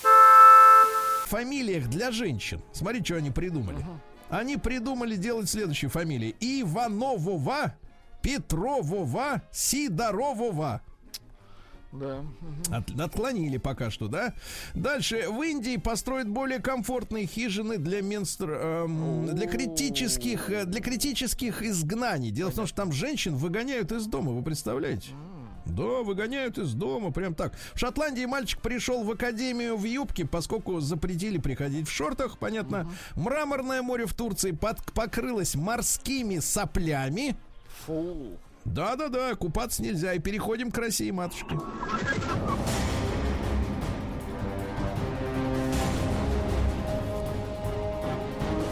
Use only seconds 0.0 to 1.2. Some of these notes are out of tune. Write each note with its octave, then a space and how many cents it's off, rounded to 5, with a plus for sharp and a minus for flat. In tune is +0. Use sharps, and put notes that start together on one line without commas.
A4 +0 C5 +10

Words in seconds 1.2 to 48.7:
фамилиях для женщин. Смотри, что они придумали. Они придумали делать следующие фамилии. Ивановова, Петровова, Сидоровова. Да. От- отклонили пока что, да? Дальше. В Индии построят более комфортные хижины для менстр... эм, для критических... э, для критических изгнаний. Дело в том, что там женщин выгоняют из дома, вы представляете? Да, выгоняют из дома, прям так. В Шотландии мальчик пришел в академию в юбке, поскольку запретили приходить в шортах, понятно. Мраморное море в Турции под- покрылось морскими соплями. Фу. Да-да-да, купаться нельзя. И переходим к России, матушки.